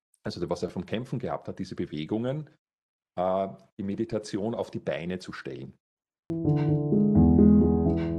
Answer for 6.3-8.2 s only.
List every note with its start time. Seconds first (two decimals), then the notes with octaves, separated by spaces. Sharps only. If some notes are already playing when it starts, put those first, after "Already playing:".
Already playing: E3
6.45 D3
6.68 D3
6.92 G#3
7.15 E2
7.38 G#3
7.61 G#3
7.85 E3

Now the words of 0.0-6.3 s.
also was er vom Kämpfen gehabt hat, diese Bewegungen die Meditation auf die Beine zu stellen